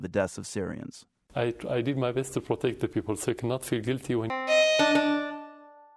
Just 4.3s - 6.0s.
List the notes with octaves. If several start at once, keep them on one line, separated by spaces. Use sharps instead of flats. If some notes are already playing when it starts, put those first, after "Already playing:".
Already playing: C4
D#5
D4
D4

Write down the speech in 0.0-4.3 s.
the deaths of Syrians. I, I did my best to protect the people, so you cannot feel guilty when